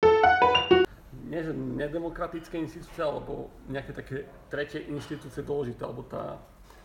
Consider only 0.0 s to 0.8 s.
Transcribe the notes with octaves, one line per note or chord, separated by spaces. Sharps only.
A4
F#5
B4
F7
F#4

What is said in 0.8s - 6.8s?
nie že nedemokratické inštitúcie, alebo nejaké také tretie inštitúcie dôležité, alebo tá,